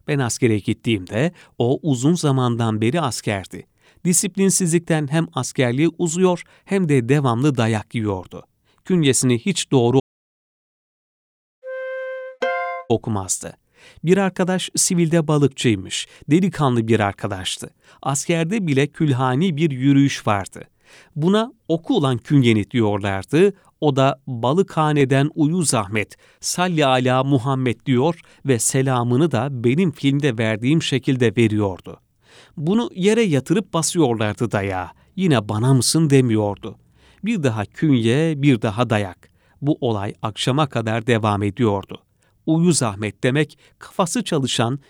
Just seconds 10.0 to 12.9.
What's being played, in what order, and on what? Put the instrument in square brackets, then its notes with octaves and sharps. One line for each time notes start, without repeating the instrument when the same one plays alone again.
[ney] C5
[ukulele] C5 [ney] F5